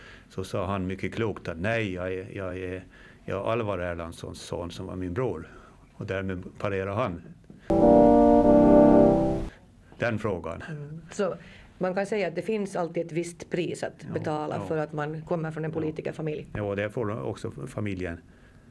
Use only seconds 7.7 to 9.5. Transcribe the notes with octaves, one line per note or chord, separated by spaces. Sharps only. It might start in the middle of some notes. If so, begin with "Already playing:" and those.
Already playing: A2 E3 G3
A#3 D4
C3 E3 G3 A#3 D4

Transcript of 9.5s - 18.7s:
den frågan. Mm. Så man kan säga att det finns alltid ett visst pris att betala ja. för att man kommer från en politikerfamilj? Ja, det får också familjen